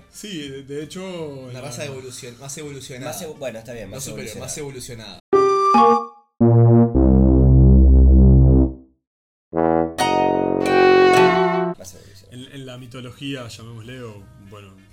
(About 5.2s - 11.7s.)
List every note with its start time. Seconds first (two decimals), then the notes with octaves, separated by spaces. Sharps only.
5.33 G4 D6
5.74 A#3 G#5 C#6
6.41 A#2
6.95 C2
9.54 E2
9.98 F#1 D#5 F#5 A#5
10.66 F#4 G5
11.13 F3 E5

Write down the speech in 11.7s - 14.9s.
evolucionada. Más evolucionada. En, en la mitología, llamémosle, o bueno,